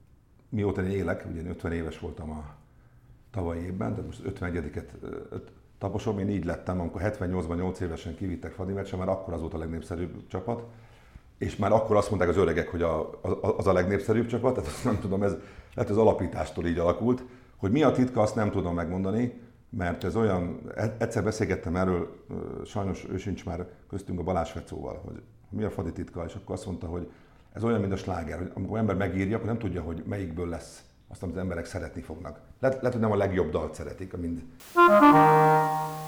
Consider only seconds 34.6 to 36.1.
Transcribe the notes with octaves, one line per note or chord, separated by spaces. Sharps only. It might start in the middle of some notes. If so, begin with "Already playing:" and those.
F4
G#3
D4
D#3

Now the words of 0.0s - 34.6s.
mióta én élek, ugye 50 éves voltam a tavalyi évben, tehát most 51-et taposom, én így lettem, amikor 78-ban 8 évesen kivittek Fradi meccse, már akkor az volt a legnépszerűbb csapat, és már akkor azt mondták az öregek, hogy a, az a legnépszerűbb csapat, tehát azt nem tudom, ez lehet az alapítástól így alakult. Hogy mi a titka, azt nem tudom megmondani, mert ez olyan, e, egyszer beszélgettem erről, sajnos ő sincs már köztünk a Balázs Fecóval, hogy mi a fadi titka, és akkor azt mondta, hogy ez olyan, mint a sláger, hogy amikor ember megírja, akkor nem tudja, hogy melyikből lesz azt, amit az emberek szeretni fognak. Lehet, lehet hogy nem a legjobb dalt szeretik, mint